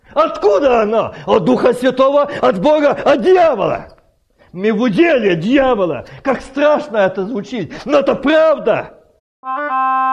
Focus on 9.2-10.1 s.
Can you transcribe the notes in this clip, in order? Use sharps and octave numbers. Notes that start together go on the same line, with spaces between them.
C4
D4
C4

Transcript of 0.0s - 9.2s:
Откуда оно? От Духа Святого, от Бога, от дьявола. Уделе дьявола. Как страшно это звучит. Но это правда.